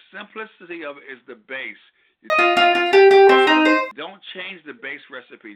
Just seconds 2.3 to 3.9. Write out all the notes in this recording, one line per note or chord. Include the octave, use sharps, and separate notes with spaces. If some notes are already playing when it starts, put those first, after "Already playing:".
Already playing: D#5
F4
F4
F4
G4
G4
C4
D#4
C5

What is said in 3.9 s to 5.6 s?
don't change the base recipe,